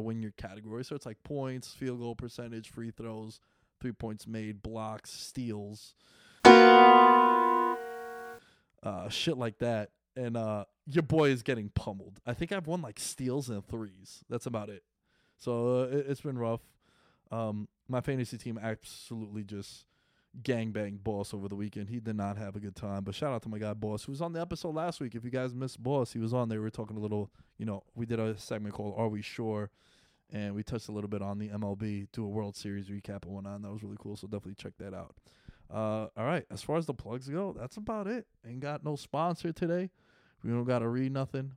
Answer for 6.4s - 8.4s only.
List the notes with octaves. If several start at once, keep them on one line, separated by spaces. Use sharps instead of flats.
A#3 B3 F4 F#4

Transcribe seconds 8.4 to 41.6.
uh, shit like that. And uh, your boy is getting pummeled. I think I've won like steals and threes. That's about it. So uh, it, has been rough. Um, my fantasy team absolutely just gangbang Boss over the weekend. He did not have a good time. But shout out to my guy Boss, who was on the episode last week. If you guys missed Boss, he was on there. We were talking a little, you know, we did a segment called Are We Sure? And we touched a little bit on the MLB, do a World Series recap and whatnot. And that was really cool. So definitely check that out. Uh, all right. As far as the plugs go, that's about it. Ain't got no sponsor today. We don't gotta read nothing.